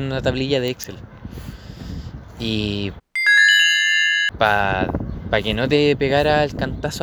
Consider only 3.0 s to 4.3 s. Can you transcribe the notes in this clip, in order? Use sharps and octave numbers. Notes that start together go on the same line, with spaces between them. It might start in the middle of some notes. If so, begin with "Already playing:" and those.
C7
G#6
A6
F#7
F7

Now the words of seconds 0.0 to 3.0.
una tablilla de Excel. Y